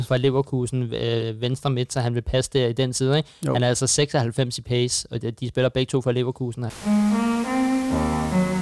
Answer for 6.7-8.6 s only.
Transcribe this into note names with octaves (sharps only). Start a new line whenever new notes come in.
G#3
A#3
C4
D#2
F#3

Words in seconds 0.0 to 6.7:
Øh, for Leverkusen øh, venstre midt, så han vil passe der i den side. Ikke? Jo. Han er altså 96 i pace, og de, de spiller begge to for Leverkusen, og